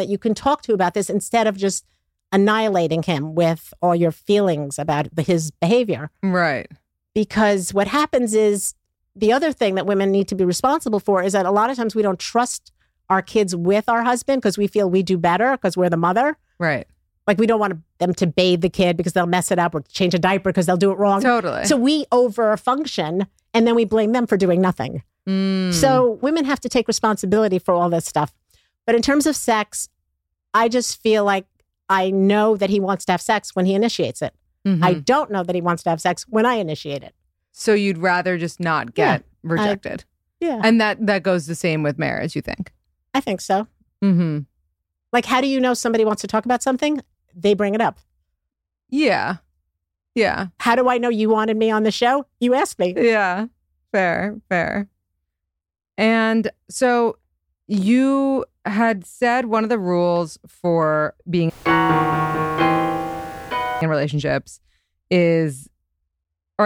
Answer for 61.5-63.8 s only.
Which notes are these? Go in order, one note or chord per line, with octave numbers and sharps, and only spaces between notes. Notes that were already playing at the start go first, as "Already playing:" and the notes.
E3 C#5 F#5 A#5
D#3
D#3
D#3
E3 C5 D#5 G5 C6
B4 D#5 F#5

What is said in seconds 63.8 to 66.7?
in relationships is or